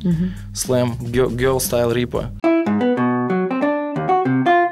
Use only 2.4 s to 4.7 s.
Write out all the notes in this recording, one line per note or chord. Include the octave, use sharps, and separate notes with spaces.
E4
G#2
B3
B2
F#3
C4
D4
D#2
F#4
C3
F4